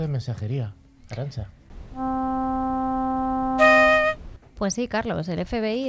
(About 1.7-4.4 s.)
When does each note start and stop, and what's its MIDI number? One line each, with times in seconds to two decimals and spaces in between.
1.94 4.14 60
3.59 4.09 75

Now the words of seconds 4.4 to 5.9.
Pues sí, Carlos, el FBI